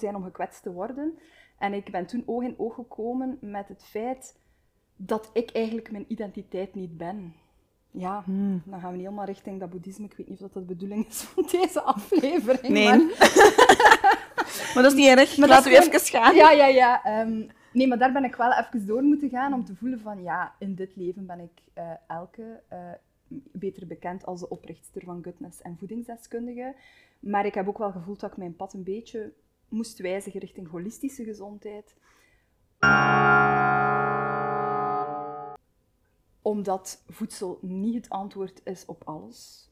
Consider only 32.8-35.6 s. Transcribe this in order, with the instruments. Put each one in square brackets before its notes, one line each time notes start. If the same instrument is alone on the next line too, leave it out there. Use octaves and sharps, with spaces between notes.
[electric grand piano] C#2 C#6 G6 [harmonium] D3 G#4 [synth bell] F6